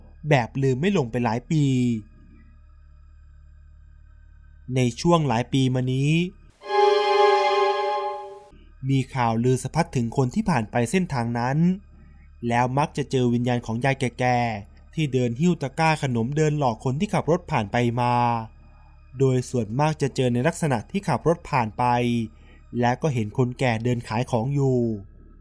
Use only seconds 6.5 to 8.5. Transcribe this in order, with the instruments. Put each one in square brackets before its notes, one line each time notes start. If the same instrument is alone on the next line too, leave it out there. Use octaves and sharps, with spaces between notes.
[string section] G4 G#4 D5 G#5 C6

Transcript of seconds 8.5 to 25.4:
มีข่าวลือสะพัดถึงคนที่ผ่านไปเส้นทางนั้นแล้วมักจะเจอวิญญาณของยายแก่ๆ ที่เดินหิ้วตะกร้าขนมเดินหลอกคนที่ขับรถผ่านไปมาโดยส่วนมากจะเจอในลักษณะที่ขับรถผ่านไปและก็เห็นคนแก่เดินขายของอยู่